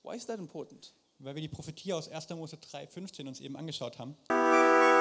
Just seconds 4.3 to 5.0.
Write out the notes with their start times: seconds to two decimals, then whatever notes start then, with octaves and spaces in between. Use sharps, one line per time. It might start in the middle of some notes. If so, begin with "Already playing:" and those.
Already playing: B3 E4 G4
4.52 D6
4.81 C#6